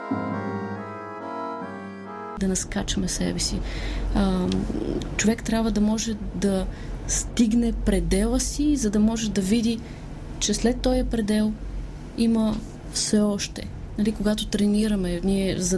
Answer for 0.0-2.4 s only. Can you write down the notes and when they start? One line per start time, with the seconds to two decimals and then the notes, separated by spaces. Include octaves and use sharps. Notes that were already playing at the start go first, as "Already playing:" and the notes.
Already playing: G#3 C4 E4 A#4 F5
0.11 F2 G#2
0.32 G2 G4 A#4 C#5
0.75 E4 G#4 E5 G#5
1.19 A#3 C#4 E4
1.61 G2 G4 C#5 G5
2.04 A#3 E4 G#4